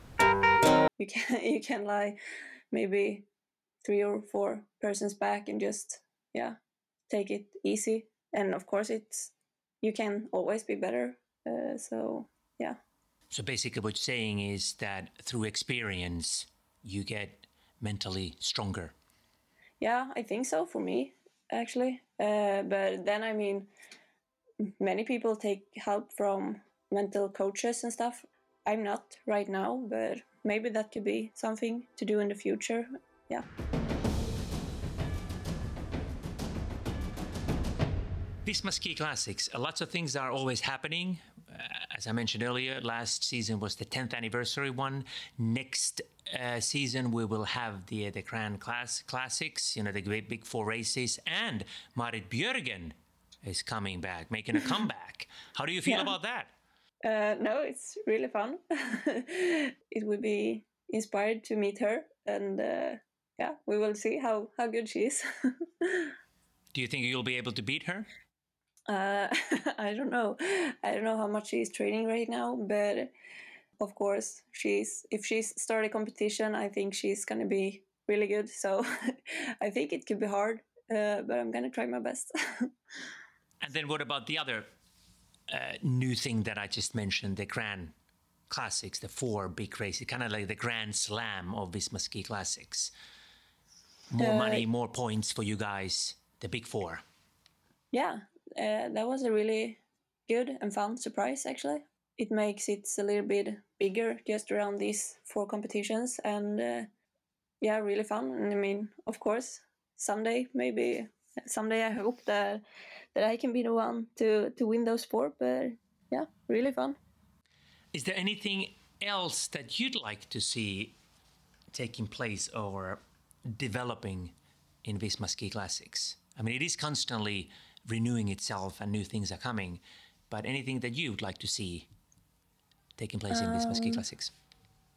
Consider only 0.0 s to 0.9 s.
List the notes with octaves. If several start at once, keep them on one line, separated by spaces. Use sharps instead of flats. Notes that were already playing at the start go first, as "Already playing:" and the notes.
G2 A#4
A#4
D#3 F#3 C4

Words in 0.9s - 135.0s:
You can you can lie. Maybe three or four persons back and just yeah take it easy. And of course it's you can always be better uh, so yeah. So basically what you're saying is that through experience you get mentally stronger. Yeah i think so for me actually. Uh, but then i mean many people take help from mental coaches and stuff. I'm not right now but maybe that could be something to do in the future. Yeah. Visma Ski Classics, uh, lots of things are always happening. Uh, as I mentioned earlier, last season was the 10th anniversary one. Next uh, season, we will have the the Grand Class Classics, you know, the great big four races, and Marit Björgen is coming back, making a comeback. How do you feel yeah. about that? Uh, no, it's really fun. it would be inspired to meet her, and uh, yeah, we will see how how good she is. Do you think you'll be able to beat her? Uh, I don't know. I don't know how much she's training right now, but of course, she's if she's started competition, I think she's gonna be really good. So I think it could be hard, uh, but I'm gonna try my best. and then, what about the other uh, new thing that I just mentioned, the Grand Classics, the four big races, kind of like the Grand Slam of Visma Ski Classics. more uh, money, more points for you guys, the big four. Yeah, uh, that was a really good and fun surprise. Actually, it makes it a little bit bigger just around these four competitions, and uh, yeah, really fun. And I mean, of course, someday maybe someday I hope that that I can be the one to to win those four. But yeah, really fun. Is there anything else that you'd like to see taking place or developing in Visma Ski Classics? I mean, it is constantly renewing itself and new things are coming, but anything that you would like to see taking place in these um, Classics?